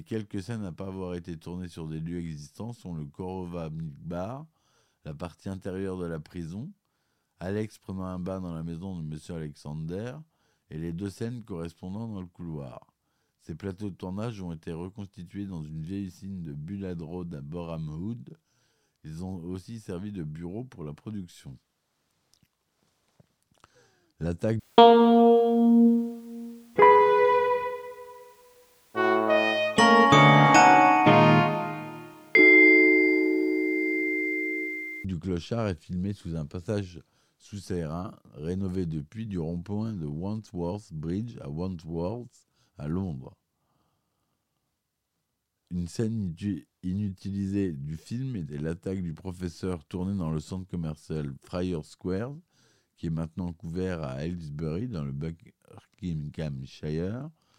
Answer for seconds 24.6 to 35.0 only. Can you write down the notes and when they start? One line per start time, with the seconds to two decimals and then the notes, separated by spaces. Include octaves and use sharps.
24.78 A#3
26.79 G#4 B4 B5
28.96 A2 F#4
29.28 D#5
29.78 A3 A#3 C#4 A#4 C#6 A#6 F#7
30.12 B2 D3 F#3 A3 A#3 D4 D#6 C#7
30.54 D#4 F#5 A5 A#5 D#7
31.06 A#2 D#3 G#3 D#4 F4
32.35 D#4 F#4 A4 C7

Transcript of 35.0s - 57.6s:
du clochard est filmée sous un passage souterrain rénové depuis du rond-point de Wandsworth Bridge à Wandsworth à Londres. Une scène inutilisée du film était l'attaque du professeur tournée dans le centre commercial Friar Square, qui est maintenant couvert à Aylesbury dans le Buckinghamshire.